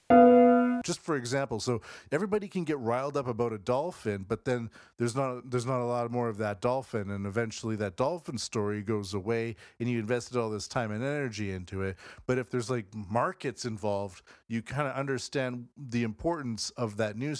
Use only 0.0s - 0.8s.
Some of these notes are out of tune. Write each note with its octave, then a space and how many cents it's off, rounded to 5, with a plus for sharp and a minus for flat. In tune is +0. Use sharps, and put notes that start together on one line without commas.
B3 +0 F5 -25